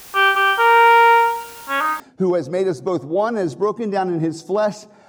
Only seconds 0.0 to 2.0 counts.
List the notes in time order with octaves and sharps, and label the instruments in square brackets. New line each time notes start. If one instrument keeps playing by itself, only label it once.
[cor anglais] G4
G4
A#4
C#4
D#4